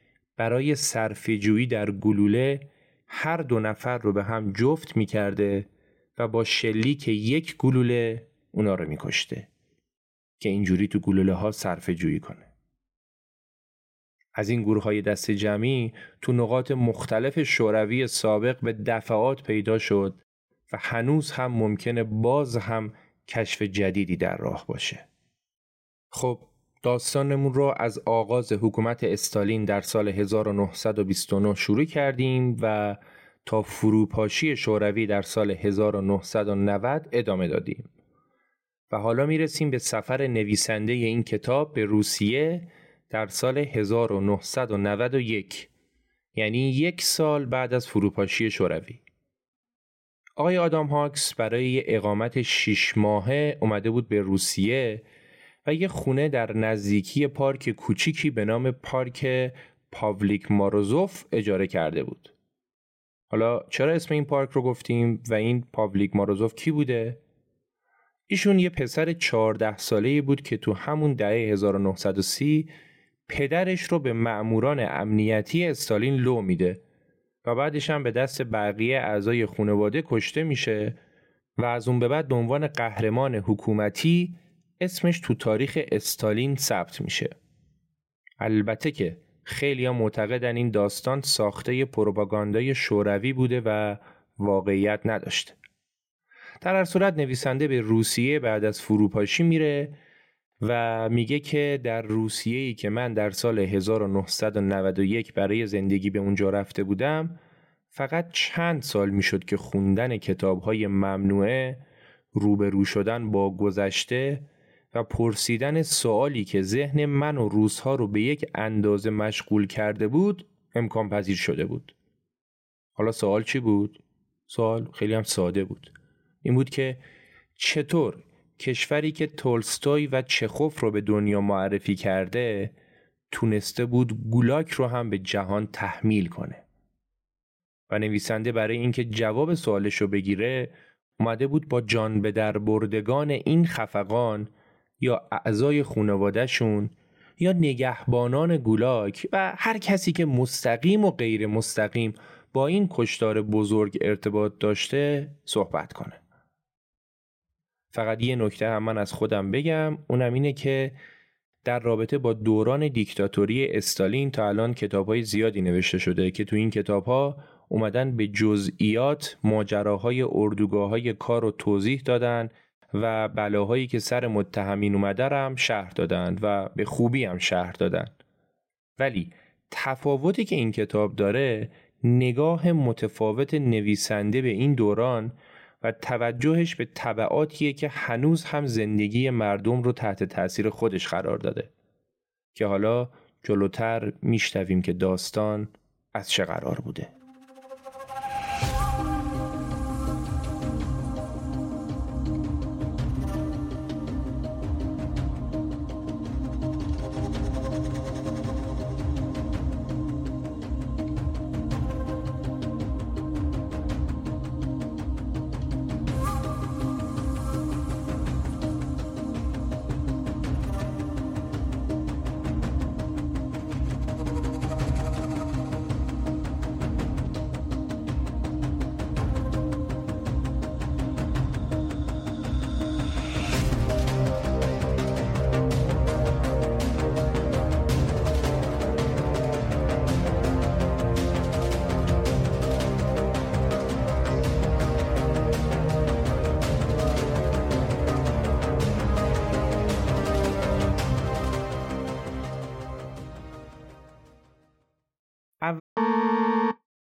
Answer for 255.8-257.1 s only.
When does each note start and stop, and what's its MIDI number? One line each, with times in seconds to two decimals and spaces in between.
255.97 256.71 57
255.97 256.71 58